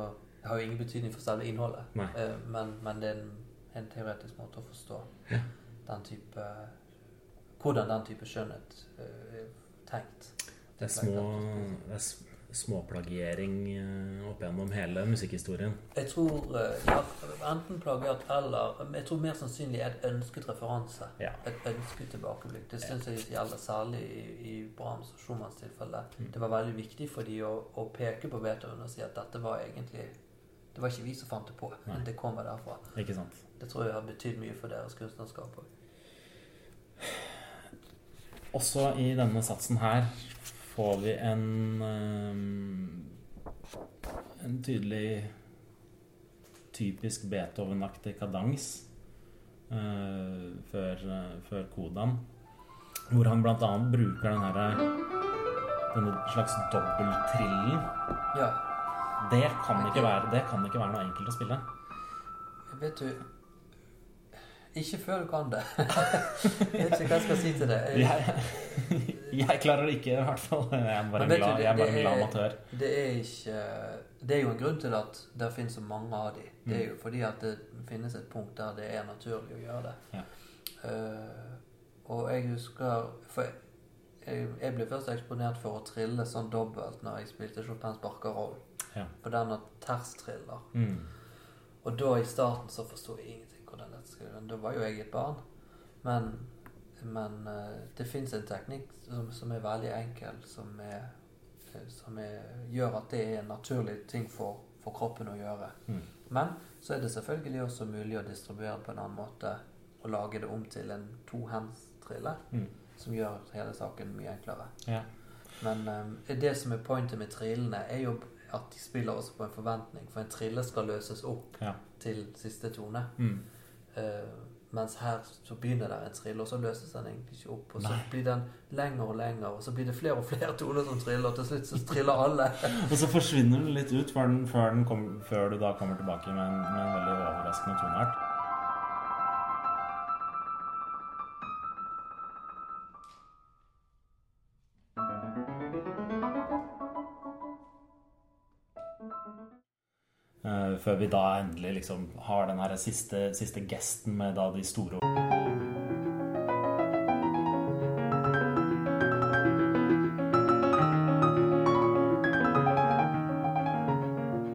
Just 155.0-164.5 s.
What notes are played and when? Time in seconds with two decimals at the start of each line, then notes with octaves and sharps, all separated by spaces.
155.02 C#3 A#5
155.16 C#3 G#5
155.30 G3 G5
155.46 B2
155.60 B2
155.75 C#4
155.90 E3
156.05 E3
156.19 C#4
156.34 A#2 D#5
156.48 A#2 B4
156.63 C#4 D#5
156.78 E3 E5
156.93 E3 E5
157.08 B3 G5
157.22 E3 A#5
157.34 E3 G#5
157.46 A#5
157.53 C#4
157.67 C#3
157.82 C#3
157.97 A#3
158.12 C#3 E6
158.24 C#3 E6
158.34 G6
158.41 B3
158.57 E3 E6
158.71 E3
158.86 C#4
159.01 B2 G6
159.12 E6
159.15 B2
159.22 E6
159.29 C#4 G6
159.45 E3
159.59 E3
159.75 B3
159.90 E3
160.04 E3
160.18 C#4
160.33 A#2 E6
160.48 A#2 E6
160.63 C#4 E6
160.73 D#6
160.78 D#3 E6
160.92 D#3
161.08 C#4
161.21 A#2 D#6
161.37 A#2
161.52 C#4
161.66 A#2 C#6
161.75 B5
161.81 A#2 C#6
161.95 C#4
162.10 E3
162.24 E3 G#6
162.33 G6
162.40 B3 E6
162.55 C#3 D#6
162.66 C#4 G5
162.77 G#5
162.84 A#3
162.91 G#5
162.99 D#3 G5
163.14 D#3
163.29 C#4
163.43 D#3 G5
163.56 C#4 G5
163.66 G#5
163.74 A#3
163.88 C#3 A#5
164.02 C#4
164.17 A#3
164.32 A#2